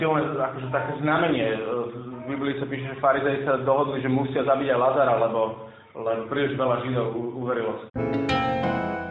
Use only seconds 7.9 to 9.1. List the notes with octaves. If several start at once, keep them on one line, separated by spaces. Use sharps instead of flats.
A#2 C#3 E3 C4 A4
C#4
F1 A#3 C4
E3 F3 G#3 C5 F#5